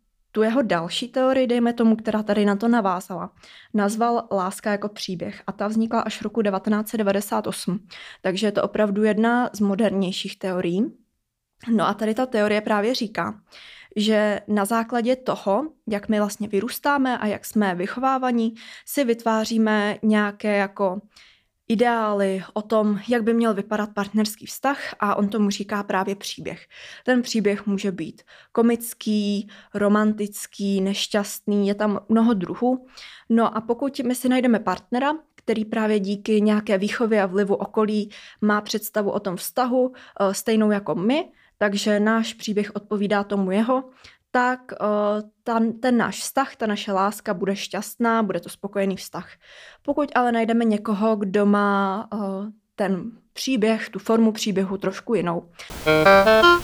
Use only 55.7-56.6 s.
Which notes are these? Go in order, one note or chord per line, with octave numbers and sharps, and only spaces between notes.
D#3
G3
A3
F4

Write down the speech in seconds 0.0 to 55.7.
tu jeho další teorii, dejme tomu, která tady na to navázala, nazval Láska jako příběh a ta vznikla až roku 1998. Takže je to opravdu jedna z modernějších teorií. No a tady ta teorie právě říká, že na základě toho, jak my vlastně vyrůstáme a jak jsme vychovávaní, si vytváříme nějaké jako ideály o tom, jak by měl vypadat partnerský vztah a on tomu říká právě příběh. Ten příběh může být komický, romantický, nešťastný, je tam mnoho druhů. No a pokud my si najdeme partnera, který právě díky nějaké výchově a vlivu okolí má představu o tom vztahu eh, stejnou jako my, takže náš příběh odpovídá tomu jeho, tak uh, ta, ten náš vztah, ta naše láska bude šťastná, bude to spokojený vztah. Pokud ale najdeme někoho, kdo má uh, ten příběh, tu formu příběhu trošku jinou,